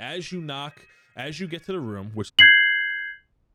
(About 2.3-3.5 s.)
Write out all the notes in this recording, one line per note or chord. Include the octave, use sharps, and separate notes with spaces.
G6 G#6 C7 F#7